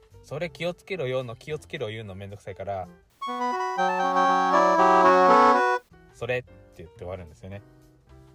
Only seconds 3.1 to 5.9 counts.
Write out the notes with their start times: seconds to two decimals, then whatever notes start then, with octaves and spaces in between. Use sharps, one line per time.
3.22 C#6
3.28 B3
3.41 B5
3.52 F#4
3.59 B5
3.78 F#3 G5
3.88 A5
3.99 C#4 G5
4.16 G5
4.28 F#3
4.53 E4 D5
4.78 F#3 G4
5.03 C#4 F#4
5.28 B3 A4
5.54 F#4 B4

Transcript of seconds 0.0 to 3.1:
それ気をつけろよの気をつけろ言うのめんどくさいから